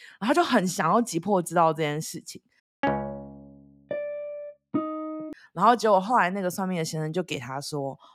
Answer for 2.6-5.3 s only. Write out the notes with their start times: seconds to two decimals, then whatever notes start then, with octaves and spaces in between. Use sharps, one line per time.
2.83 C#2 C#4
3.91 D5
4.75 D#4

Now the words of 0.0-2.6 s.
然后他就很想要急迫知道这件事情。